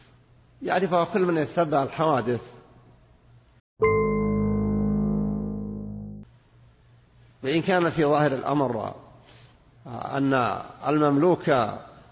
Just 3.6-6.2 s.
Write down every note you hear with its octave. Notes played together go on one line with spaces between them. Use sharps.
G#1 A4 C6 C7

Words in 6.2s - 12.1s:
وإن كان في ظاهر الأمر أن المملوك